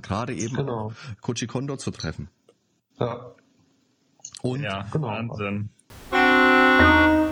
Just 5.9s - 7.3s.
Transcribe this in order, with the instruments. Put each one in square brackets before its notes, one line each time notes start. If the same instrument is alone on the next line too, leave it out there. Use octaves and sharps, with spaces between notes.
[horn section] C4 F#4 [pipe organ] D4 C#6
[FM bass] E2 [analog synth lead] D#4